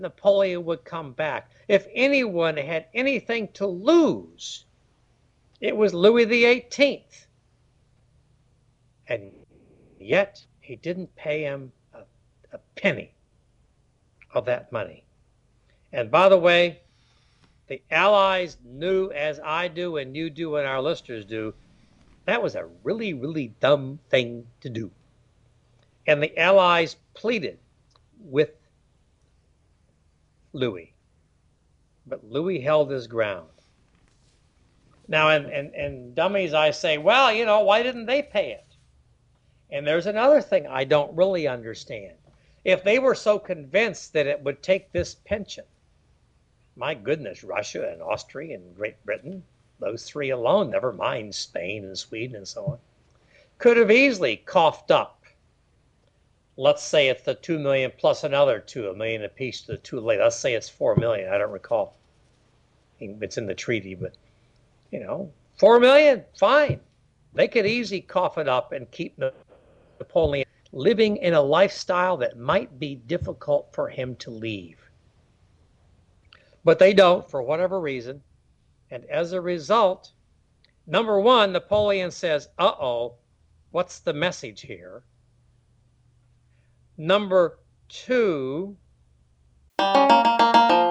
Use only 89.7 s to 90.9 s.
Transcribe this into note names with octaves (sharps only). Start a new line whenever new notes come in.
G3
C#4
A#3
A#3
A#3
A#3
F3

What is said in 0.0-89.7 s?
Napoleon would come back. If anyone had anything to lose, it was Louis XVIII. And yet he didn't pay him a, a penny of that money. And by the way, the Allies knew, as I do and you do and our listeners do, that was a really, really dumb thing to do. And the Allies pleaded with Louis. But Louis held his ground. Now, and, and, and dummies, I say, well, you know, why didn't they pay it? And there's another thing I don't really understand. If they were so convinced that it would take this pension, my goodness, Russia and Austria and Great Britain, those three alone, never mind Spain and Sweden and so on, could have easily coughed up. Let's say it's the two million plus another two, a million apiece to the two late. Let's say it's four million. I don't recall. It's in the treaty, but you know, four million, fine. They could easily cough it up and keep Napoleon living in a lifestyle that might be difficult for him to leave. But they don't for whatever reason. And as a result, number one, Napoleon says, uh oh, what's the message here? Number two,